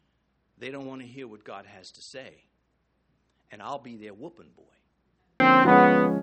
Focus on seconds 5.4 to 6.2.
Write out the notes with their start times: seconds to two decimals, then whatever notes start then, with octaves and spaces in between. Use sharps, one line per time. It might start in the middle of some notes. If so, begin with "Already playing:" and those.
Already playing: D3 F3 A#3 C4 C#4
5.64 F3 G#3 B3 C#4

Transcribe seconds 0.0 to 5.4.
they don't want to hear what God has to say. And I'll be their whooping boy.